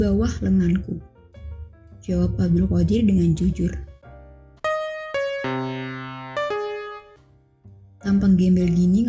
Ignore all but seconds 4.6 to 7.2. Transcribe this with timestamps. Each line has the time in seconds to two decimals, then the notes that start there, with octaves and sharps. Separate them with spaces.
4.64 D#5
5.14 C#5
5.44 C3
6.37 D5
6.50 G#4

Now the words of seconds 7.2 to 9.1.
Tampang gembel gini